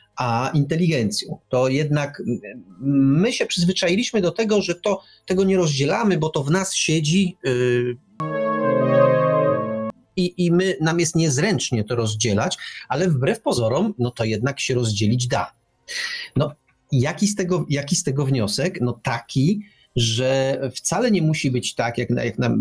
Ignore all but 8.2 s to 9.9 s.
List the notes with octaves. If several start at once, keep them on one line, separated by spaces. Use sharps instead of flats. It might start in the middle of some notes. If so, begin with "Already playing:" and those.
Already playing: D#3 C#5
A3
C#5
D#3
C5
C3
C3 D#5
C#5
A3 C5
C#5
C3
A3
A2
A2